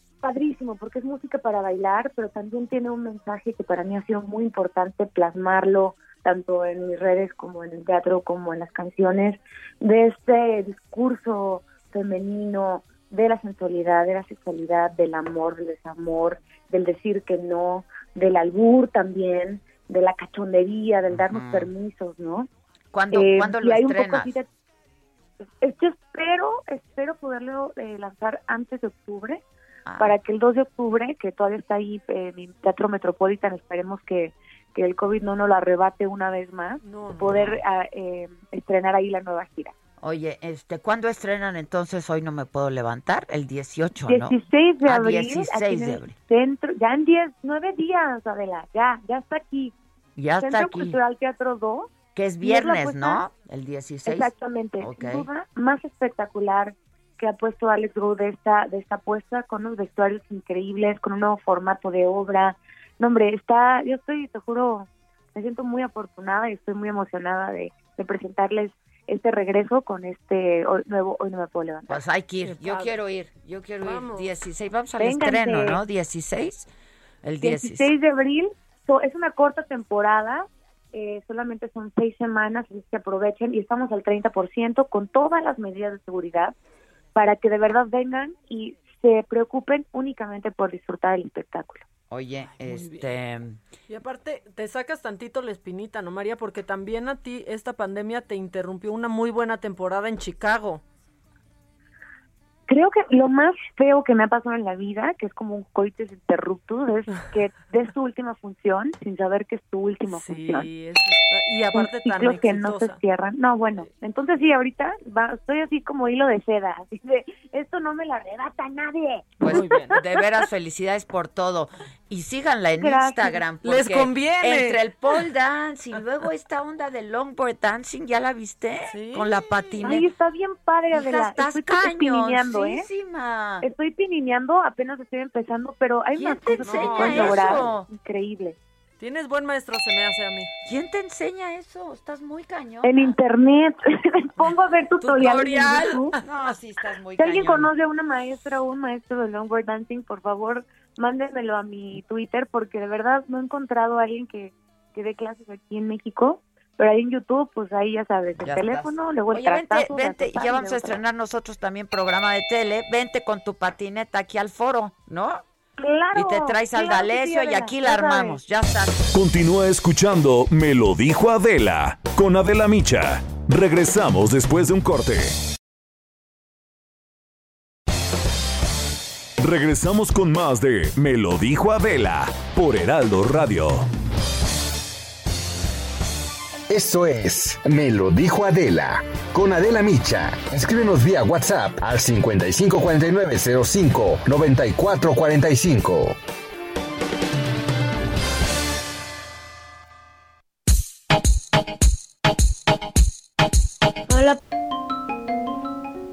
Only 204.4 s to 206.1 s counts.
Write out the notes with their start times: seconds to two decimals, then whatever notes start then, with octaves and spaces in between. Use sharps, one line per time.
204.51 D4 F5
204.71 C4 C6
204.90 C4 E6
205.09 A#3 G#5
205.28 B3 F5
205.46 C#4 C6
205.54 C4
205.62 C#4 E6
205.84 G#5
205.95 F#4